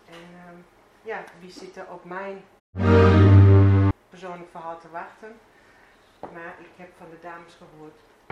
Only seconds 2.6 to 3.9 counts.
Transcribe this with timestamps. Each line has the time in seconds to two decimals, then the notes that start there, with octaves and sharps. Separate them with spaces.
2.73 F#2 G3 A#3 D#4
3.11 G2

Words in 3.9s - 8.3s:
persoonlijk verhaal te wachten? Maar ik heb van de dames gehoord,